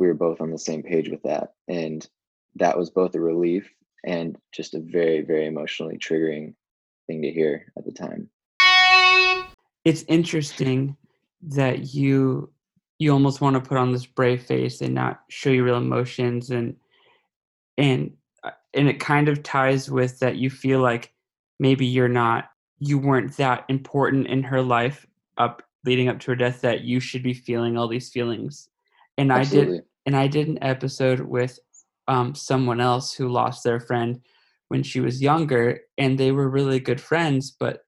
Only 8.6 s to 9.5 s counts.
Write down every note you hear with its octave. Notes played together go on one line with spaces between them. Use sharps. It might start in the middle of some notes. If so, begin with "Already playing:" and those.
Already playing: F#4